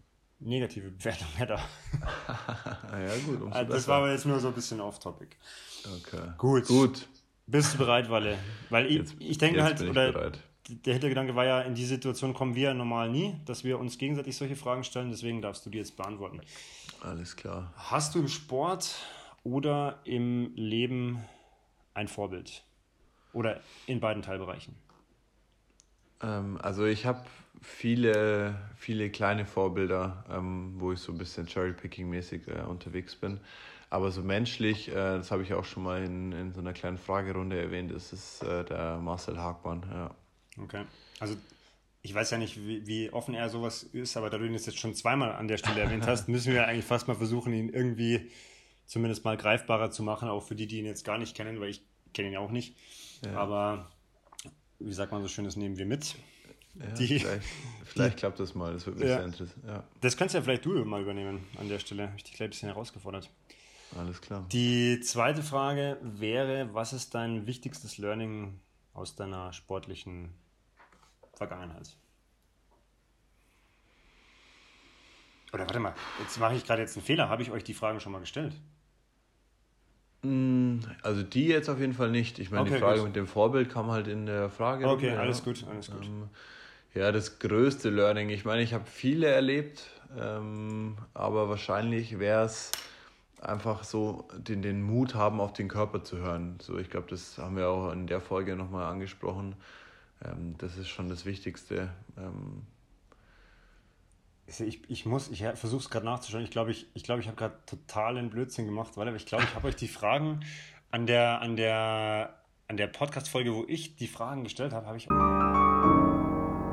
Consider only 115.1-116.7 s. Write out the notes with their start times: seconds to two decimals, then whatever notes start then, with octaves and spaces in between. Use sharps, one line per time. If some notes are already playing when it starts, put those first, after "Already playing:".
Already playing: D2 D3 G3 D#6
115.20 D6
115.40 E6
115.54 C#6
115.62 D6
115.83 F#1 F#2 D#3 C#6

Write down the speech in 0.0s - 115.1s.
negative Bewertung mehr da. ja, gut. Also das war aber jetzt nur so ein bisschen off-topic. Okay. Gut. Gut. Bist du bereit, Walle? Weil ich, jetzt, ich denke halt, ich oder bereit. der Hintergedanke war ja, in die Situation kommen wir normal nie, dass wir uns gegenseitig solche Fragen stellen, deswegen darfst du die jetzt beantworten. Alles klar. Hast du im Sport oder im Leben ein Vorbild? Oder in beiden Teilbereichen? Ähm, also ich habe viele, viele kleine Vorbilder, ähm, wo ich so ein bisschen Cherry-Picking-mäßig äh, unterwegs bin. Aber so menschlich, äh, das habe ich auch schon mal in, in so einer kleinen Fragerunde erwähnt, ist es äh, der Marcel Hagmann. Ja. Okay. Also ich weiß ja nicht, wie, wie, offen er sowas ist, aber da du ihn jetzt schon zweimal an der Stelle erwähnt hast, müssen wir eigentlich fast mal versuchen, ihn irgendwie zumindest mal greifbarer zu machen, auch für die, die ihn jetzt gar nicht kennen, weil ich kenne ihn ja auch nicht. Ja. Aber wie sagt man so schön, das nehmen wir mit. Ja, die, vielleicht, vielleicht die, klappt das mal, das würde mich ja. sehr interessieren. Ja. Das kannst ja vielleicht du mal übernehmen an der Stelle. Habe ich dich gleich ein bisschen herausgefordert. Alles klar. Die zweite Frage wäre, was ist dein wichtigstes Learning aus deiner sportlichen Vergangenheit? Oder warte mal, jetzt mache ich gerade jetzt einen Fehler. Habe ich euch die Fragen schon mal gestellt? Mm, also die jetzt auf jeden Fall nicht. Ich meine, okay, die Frage gut. mit dem Vorbild kam halt in der Frage. Okay, alles gut, alles gut. Ähm, ja, das größte Learning. Ich meine, ich habe viele erlebt, ähm, aber wahrscheinlich wäre es einfach so, den, den Mut haben, auf den Körper zu hören. So, ich glaube, das haben wir auch in der Folge nochmal angesprochen. Ähm, das ist schon das Wichtigste. Ähm, ich, ich muss, ich versuche es gerade nachzuschauen. Ich glaube, ich, ich, glaub, ich habe gerade totalen Blödsinn gemacht, weil ich glaube, ich habe euch die Fragen an der, an der, an der Podcast-Folge, wo ich die Fragen gestellt habe, habe ich